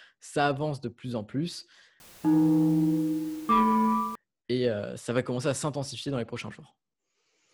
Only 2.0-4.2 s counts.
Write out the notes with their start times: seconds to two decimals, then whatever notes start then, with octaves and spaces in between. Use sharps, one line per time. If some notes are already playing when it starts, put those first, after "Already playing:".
2.25 E3 D#4
3.49 A3 B5 D6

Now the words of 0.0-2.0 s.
ça avance de plus en plus